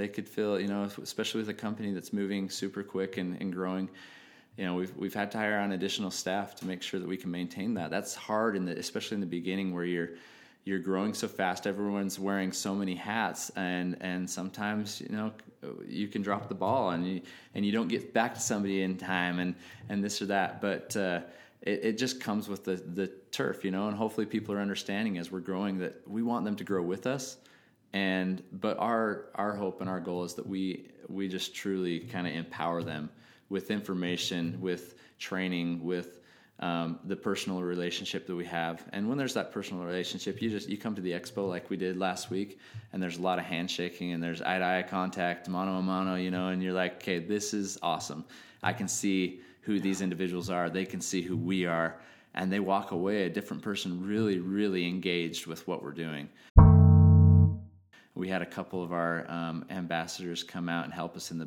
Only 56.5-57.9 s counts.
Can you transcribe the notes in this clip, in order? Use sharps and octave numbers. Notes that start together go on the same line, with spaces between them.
F#2 D#3 A3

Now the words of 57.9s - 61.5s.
We had a couple of our um, ambassadors come out and help us in the